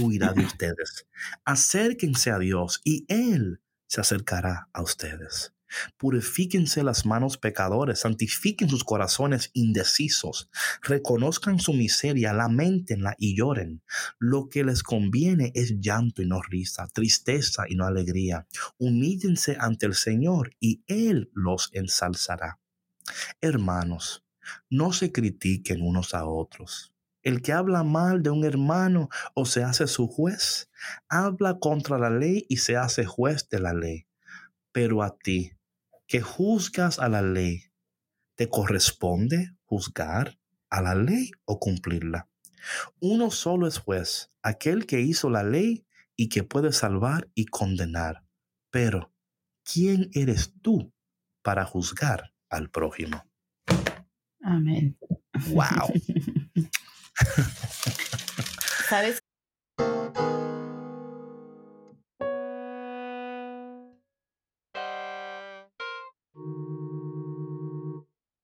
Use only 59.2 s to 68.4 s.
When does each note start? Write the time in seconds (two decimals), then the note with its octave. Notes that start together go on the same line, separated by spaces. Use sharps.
59.79 C3 D#3 A3 A#3
60.15 D#3 G#3 B3 B4 G#5
62.21 B3 C#5
64.75 G3 C5 D#5 F#5
65.80 A#4 C5
66.36 D3 D#3 D#4 F#4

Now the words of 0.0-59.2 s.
huirá de ustedes. Acérquense a Dios y Él se acercará a ustedes. Purifíquense las manos pecadores, santifiquen sus corazones indecisos, reconozcan su miseria, lamentenla y lloren. Lo que les conviene es llanto y no risa, tristeza y no alegría. Humíllense ante el Señor y Él los ensalzará. Hermanos, no se critiquen unos a otros. El que habla mal de un hermano o se hace su juez, habla contra la ley y se hace juez de la ley. Pero a ti, que juzgas a la ley, ¿te corresponde juzgar a la ley o cumplirla? Uno solo es juez, aquel que hizo la ley y que puede salvar y condenar. Pero, ¿quién eres tú para juzgar al prójimo? Amén. Wow. Sabes